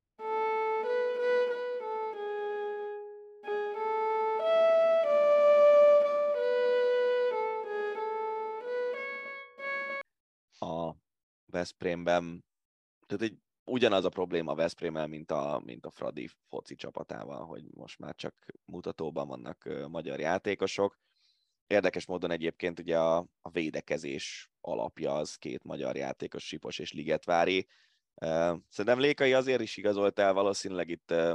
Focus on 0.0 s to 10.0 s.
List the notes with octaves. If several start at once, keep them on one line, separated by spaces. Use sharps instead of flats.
A4
B4
B4
B4
A4
G#4
G#4
A4
E5
D5
D5
B4
A4
G#4
A4
B4
C#5
C#5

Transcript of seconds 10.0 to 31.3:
a Veszprémben, tehát egy, ugyanaz a probléma a Veszprémmel, mint a, mint a Fradi foci csapatával, hogy most már csak mutatóban vannak magyar játékosok, Érdekes módon egyébként ugye a, a védekezés alapja az két magyar játékos, Sipos és Ligetvári. Szerintem Lékai azért is igazolt el, valószínűleg itt